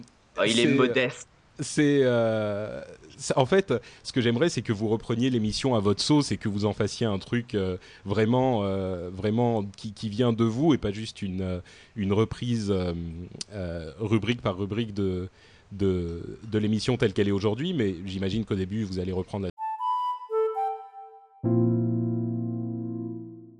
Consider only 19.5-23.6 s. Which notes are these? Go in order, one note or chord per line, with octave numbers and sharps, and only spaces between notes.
A5
B5
A4
G5
A#2 F3 A#3 C4 E4 F4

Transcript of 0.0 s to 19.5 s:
Ah, il est, modeste. C'est euh, en fait ce que j'aimerais c'est que vous repreniez l'émission à votre sauce et que vous en fassiez un truc euh, vraiment euh, vraiment qui, qui vient de vous et pas juste une euh, une reprise euh, euh, rubrique par rubrique de de, de l'émission telle qu'elle est aujourd'hui, mais j'imagine qu'au début vous allez reprendre la